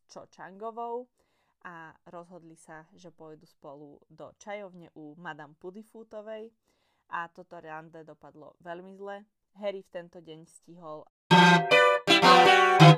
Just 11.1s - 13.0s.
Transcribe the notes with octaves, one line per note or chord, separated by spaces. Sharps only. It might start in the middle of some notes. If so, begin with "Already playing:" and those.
E3
B4 D5
G3 E4
F3 G3 B3
G3 F#4
D3 E3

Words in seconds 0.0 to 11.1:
Cho Changovou, a rozhodli sa, že pôjdu spolu do čajovne u Madame Pudifootovej a toto rande dopadlo veľmi zle. Harry v tento deň stihol